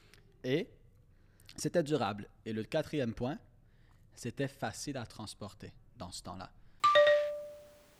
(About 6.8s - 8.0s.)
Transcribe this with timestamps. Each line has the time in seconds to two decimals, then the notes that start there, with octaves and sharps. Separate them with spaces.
6.84 D6
6.95 D5
7.07 D5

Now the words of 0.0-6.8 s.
Et c'était durable. Et le quatrième point, c'était facile à transporter dans ce temps-là.